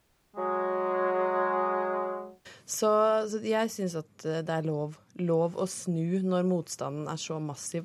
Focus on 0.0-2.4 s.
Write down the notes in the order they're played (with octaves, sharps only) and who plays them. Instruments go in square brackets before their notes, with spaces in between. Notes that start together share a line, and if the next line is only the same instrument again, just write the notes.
[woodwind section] F#3 G#3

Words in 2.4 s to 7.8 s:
Så, så jeg syns at det er lov, lov å snu når motstanden er så massiv